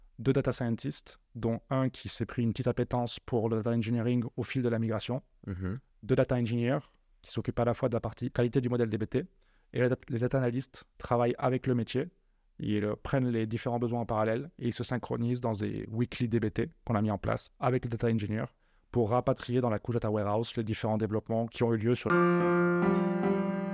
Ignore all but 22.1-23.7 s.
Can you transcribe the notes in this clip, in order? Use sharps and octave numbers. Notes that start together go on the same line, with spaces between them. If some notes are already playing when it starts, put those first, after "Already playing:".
Already playing: F3 D6 F6
F3
G3
G3